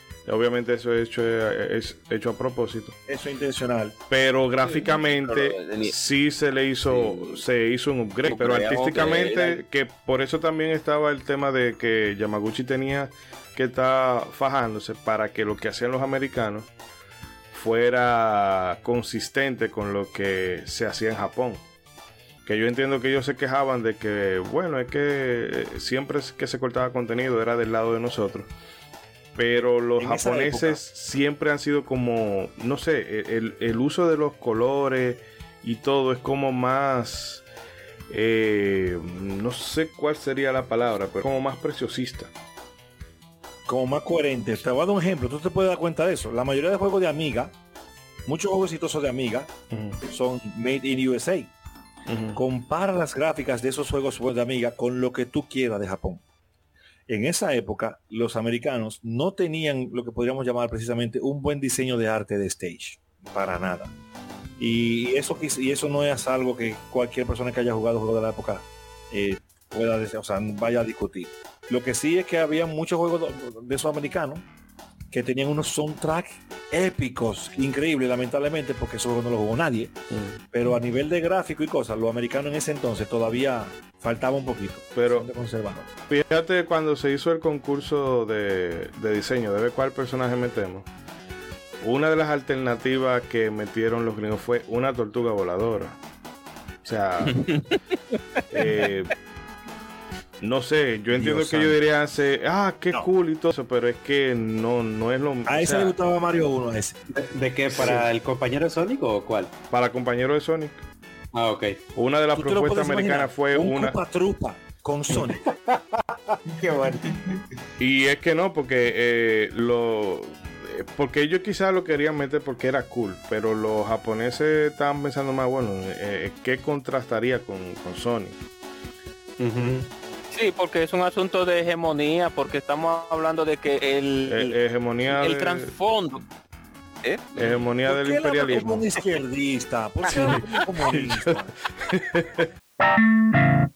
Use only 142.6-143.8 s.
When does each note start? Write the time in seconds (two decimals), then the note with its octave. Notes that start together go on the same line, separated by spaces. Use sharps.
142.80 C#5 D5 E5 F5 G5 A#5
142.97 A3
143.33 E2 A2 C#3 E5 F5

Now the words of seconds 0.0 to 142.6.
Obviamente eso es hecho, es hecho a propósito. Eso es intencional. Pero gráficamente pero sí se le hizo, Sí. se hizo un upgrade. Pero artísticamente, upgrade. que por eso también estaba el tema de que Yamaguchi tenía que estar fajándose para que lo que hacían los americanos fuera consistente con lo que se hacía en Japón. Que yo entiendo que ellos se quejaban de que, bueno, es que eh, siempre que se cortaba contenido era del lado de nosotros. Pero los En japoneses siempre han sido como, no sé, el, el uso de los colores y todo es como más, eh, no sé cuál sería la palabra, pero como más preciosista. Como más coherente. Te voy a dar un ejemplo. Tú te puedes dar cuenta de eso. La mayoría de juegos de Amiga, muchos juegos exitosos de Amiga, son made in USA. Compara las gráficas de esos juegos de Amiga con lo que tú quieras de Japón. En esa época, los americanos no tenían lo que podríamos llamar precisamente un buen diseño de arte de stage. Para nada. Y eso, y eso no es algo que cualquier persona que haya jugado juegos de la época eh, pueda, o sea, vaya a discutir. Lo que sí es que había muchos juegos de esos americanos que tenían unos soundtracks épicos, increíbles, lamentablemente, porque juegos no los jugó nadie. Pero a nivel de gráfico y cosas, los americanos en ese entonces todavía faltaba un poquito. Pero-. Fíjate cuando se hizo el concurso de, de diseño, de ver cuál personaje metemos. Una de las alternativas que metieron los gringos fue una tortuga voladora. O sea, eh, no sé, yo entiendo Dios que yo diría, hace, ah, qué No. cool y todo eso, pero es que no, no es lo A o ese sea, le gustaba Mario 1, a ese. ¿De, de qué? ¿Para el compañero de Sonic o cuál? Para compañero de Sonic. Ah, ok. Una de las propuestas americanas fue un una. Trupa con Sonic. Qué bueno. Y es que no, porque eh, lo. Porque ellos quizás lo querían meter porque era cool, pero los japoneses estaban pensando más, bueno, eh, ¿qué contrastaría con, con Sony? Sí, porque es un asunto de hegemonía, porque estamos hablando de que el, Eh, hegemonía el de- trasfondo. ¿eh? hegemonía ¿Por del qué imperialismo. como un izquierdista? ¿Por qué habla como un comunista?